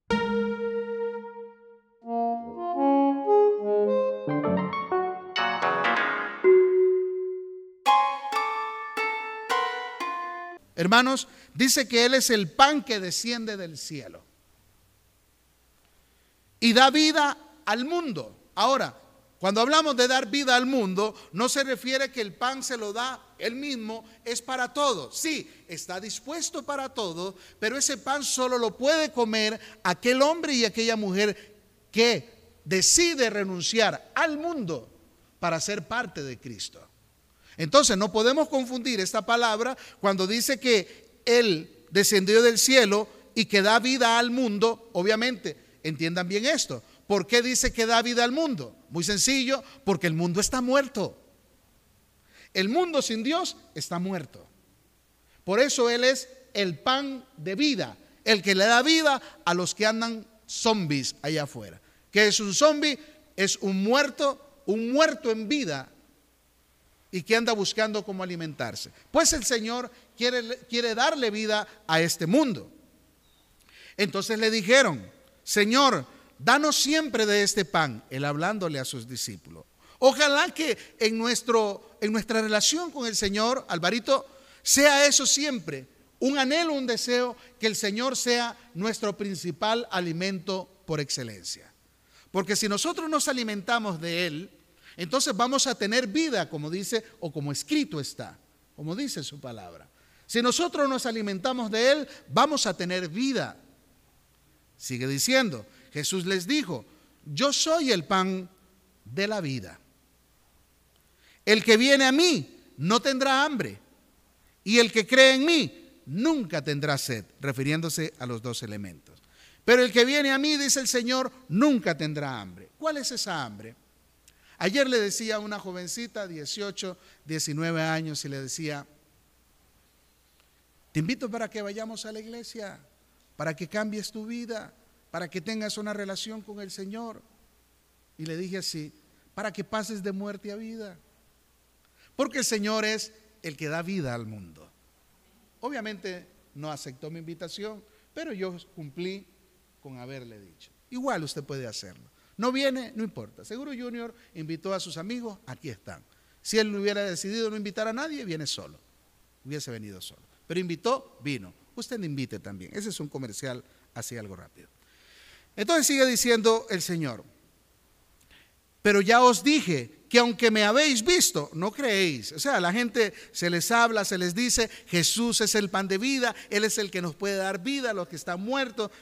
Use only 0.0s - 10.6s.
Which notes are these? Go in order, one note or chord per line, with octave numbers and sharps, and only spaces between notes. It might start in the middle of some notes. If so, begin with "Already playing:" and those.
G#3 C4 A#4
A#3
E2
F4
C#4
G#4
G#3
C5
D3 G5 C6
F#2 A3 A4 D5
A#5 C6
C#6
F#4
A#2 F#3 F#4 F#5
E2 C#3 F#3
A#2 F#3 A#3 B3 E4
F3 G#3 A#3 C#4 D#4
F#4
C#5 G#5 A#5 C6
A4 D6
A4 A#5
A#4 B4 F#5 C6
F4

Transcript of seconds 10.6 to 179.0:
hermanos, dice que Él es el pan que desciende del cielo y da vida al mundo. Ahora, cuando hablamos de dar vida al mundo, no se refiere que el pan se lo da él mismo, es para todos. Sí, está dispuesto para todos, pero ese pan solo lo puede comer aquel hombre y aquella mujer que decide renunciar al mundo para ser parte de Cristo. Entonces no podemos confundir esta palabra cuando dice que Él descendió del cielo y que da vida al mundo, obviamente, entiendan bien esto. ¿Por qué dice que da vida al mundo? Muy sencillo, porque el mundo está muerto. El mundo sin Dios está muerto. Por eso Él es el pan de vida, el que le da vida a los que andan zombies allá afuera. ¿Qué es un zombie? Es un muerto, un muerto en vida y que anda buscando cómo alimentarse. Pues el Señor quiere, quiere darle vida a este mundo. Entonces le dijeron, Señor, danos siempre de este pan, él hablándole a sus discípulos. Ojalá que en, nuestro, en nuestra relación con el Señor, Alvarito, sea eso siempre, un anhelo, un deseo, que el Señor sea nuestro principal alimento por excelencia. Porque si nosotros nos alimentamos de Él, entonces vamos a tener vida, como dice, o como escrito está, como dice su palabra. Si nosotros nos alimentamos de Él, vamos a tener vida. Sigue diciendo, Jesús les dijo, yo soy el pan de la vida. El que viene a mí no tendrá hambre y el que cree en mí nunca tendrá sed, refiriéndose a los dos elementos. Pero el que viene a mí, dice el Señor, nunca tendrá hambre. ¿Cuál es esa hambre? Ayer le decía a una jovencita, 18, 19 años, y le decía, te invito para que vayamos a la iglesia, para que cambies tu vida, para que tengas una relación con el Señor. Y le dije así, para que pases de muerte a vida. Porque el Señor es el que da vida al mundo. Obviamente no aceptó mi invitación, pero yo cumplí con haberle dicho. Igual usted puede hacerlo. No viene, no importa. Seguro Junior invitó a sus amigos, aquí están. Si él hubiera decidido no invitar a nadie, viene solo. Hubiese venido solo. Pero invitó, vino. Usted invite también. Ese es un comercial así algo rápido. Entonces sigue diciendo el Señor. Pero ya os dije que aunque me habéis visto, no creéis. O sea, la gente se les habla, se les dice, Jesús es el pan de vida, Él es el que nos puede dar vida a los que están muertos.